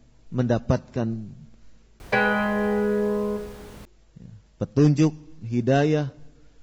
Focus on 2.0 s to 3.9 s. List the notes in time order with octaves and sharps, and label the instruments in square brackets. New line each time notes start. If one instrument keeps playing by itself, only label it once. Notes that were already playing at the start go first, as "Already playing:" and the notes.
[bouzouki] G#3 B4 G5